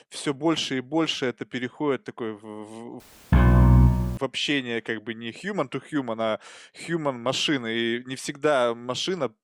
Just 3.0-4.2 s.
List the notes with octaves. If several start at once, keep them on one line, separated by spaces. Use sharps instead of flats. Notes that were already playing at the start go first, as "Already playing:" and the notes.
B1 A#2